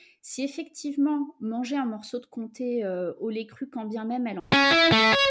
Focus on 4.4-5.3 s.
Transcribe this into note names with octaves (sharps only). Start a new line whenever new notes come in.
C#4
E4
A3
C#5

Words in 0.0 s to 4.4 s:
si effectivement manger un morceau de comté euh, au lait cru, quand bien même elle